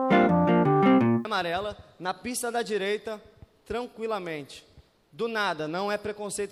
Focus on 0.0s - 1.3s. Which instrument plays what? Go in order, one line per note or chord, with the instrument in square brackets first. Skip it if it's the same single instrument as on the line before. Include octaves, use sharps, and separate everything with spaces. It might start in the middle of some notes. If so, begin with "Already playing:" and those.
Already playing: [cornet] C4
[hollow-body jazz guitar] G3 A#3 D4 F4
[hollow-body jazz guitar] F2 [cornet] D4
[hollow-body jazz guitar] F3 A#3
[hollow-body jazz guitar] D3 [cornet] G4
[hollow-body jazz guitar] G3 C4
A#2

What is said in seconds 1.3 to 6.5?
amarela, na pista da direita, tranquilamente. Do nada, não é preconceito